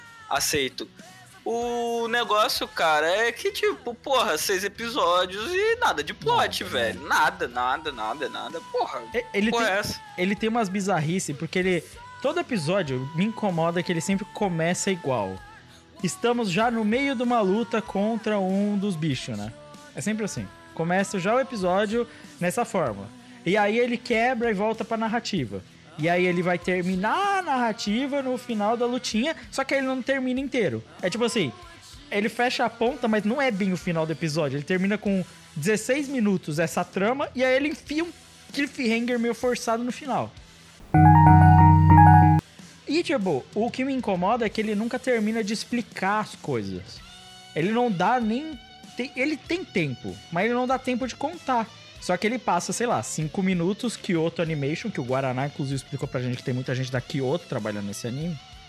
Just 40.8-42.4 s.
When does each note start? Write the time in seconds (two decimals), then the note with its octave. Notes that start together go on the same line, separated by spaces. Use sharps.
40.94 F#2 D#3 F#5
41.05 G#5
41.15 A#5
41.26 F#2 D#3 F#5
41.41 F#5
41.58 F#2 D#3 A#5
41.89 F#2 D#3 A#5
41.97 G#5
42.06 F#5
42.14 G#5
42.22 D#3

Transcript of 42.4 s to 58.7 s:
E, tipo, o que me incomoda é que ele nunca termina de explicar as coisas. Ele não dá nem. ele tem tempo, mas ele não dá tempo de contar. Só que ele passa, sei lá, 5 minutos Kyoto Animation, que o Guaraná, inclusive, explicou pra gente que tem muita gente da Kyoto trabalhando nesse anime.